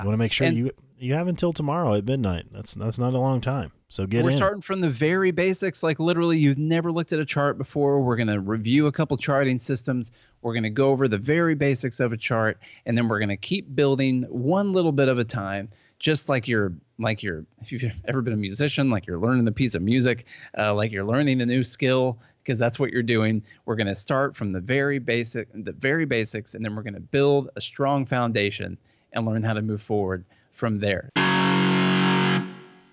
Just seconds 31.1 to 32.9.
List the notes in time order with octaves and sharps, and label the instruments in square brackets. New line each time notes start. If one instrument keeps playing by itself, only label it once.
[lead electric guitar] C#3 F#3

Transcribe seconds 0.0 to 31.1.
You want to make sure And- you you have until tomorrow at midnight. That's that's not a long time. So get We're in. starting from the very basics. Like literally, you've never looked at a chart before. We're going to review a couple charting systems. We're going to go over the very basics of a chart, and then we're going to keep building one little bit of a time. Just like you're, like you're, if you've ever been a musician, like you're learning a piece of music, uh, like you're learning a new skill, because that's what you're doing. We're going to start from the very basic, the very basics, and then we're going to build a strong foundation and learn how to move forward from there.